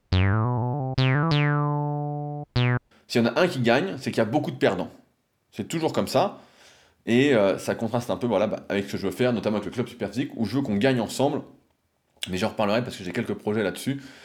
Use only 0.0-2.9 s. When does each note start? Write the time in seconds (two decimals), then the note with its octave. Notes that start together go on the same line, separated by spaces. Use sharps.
0.12 F#2
0.22 G2
0.33 A2
0.45 B2
0.57 A2
0.62 B2
0.74 D3
0.80 C3
0.98 C3
1.15 D3
1.23 E3
1.31 D3
2.56 B2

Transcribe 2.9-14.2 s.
S'il y en a un qui gagne, c'est qu'il y a beaucoup de perdants. C'est toujours comme ça. Et euh, ça contraste un peu voilà, bah, avec ce que je veux faire, notamment avec le club Superphysique, où je veux qu'on gagne ensemble. Mais j'en reparlerai parce que j'ai quelques projets là-dessus